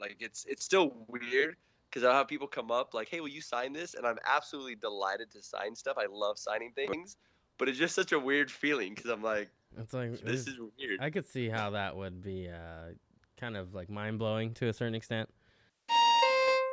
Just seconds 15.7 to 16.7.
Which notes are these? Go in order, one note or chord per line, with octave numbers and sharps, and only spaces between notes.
A#5
C5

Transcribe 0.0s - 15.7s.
Like, it's it's still weird because I have people come up like, "Hey, will you sign this?" And I'm absolutely delighted to sign stuff. I love signing things, but it's just such a weird feeling because I'm like, It's like this it's- is weird. I could see how that would be uh, kind of like mind blowing to a certain extent.